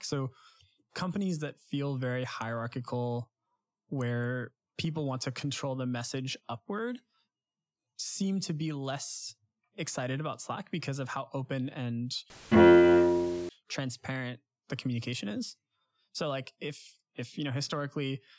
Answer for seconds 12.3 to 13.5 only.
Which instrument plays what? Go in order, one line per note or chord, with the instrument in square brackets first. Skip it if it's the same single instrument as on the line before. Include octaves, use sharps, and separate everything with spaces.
[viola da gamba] F2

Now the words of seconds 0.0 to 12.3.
So companies that feel very hierarchical, where people want to control the message upward, seem to be less excited about Slack because of how open and